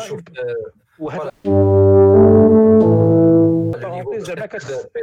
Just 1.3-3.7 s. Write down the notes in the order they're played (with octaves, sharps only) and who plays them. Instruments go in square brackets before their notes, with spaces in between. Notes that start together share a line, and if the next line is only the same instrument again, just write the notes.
[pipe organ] G2 [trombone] G3
[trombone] A3
A3
[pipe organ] A2 [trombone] E3